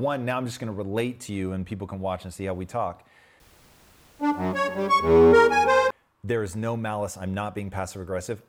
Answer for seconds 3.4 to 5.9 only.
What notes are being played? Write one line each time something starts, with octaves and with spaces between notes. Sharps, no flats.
D4
F#2
C#5
G3
C#6
E2
A#4
G#5
C5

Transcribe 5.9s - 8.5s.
there is no malice. I'm not being passive aggressive.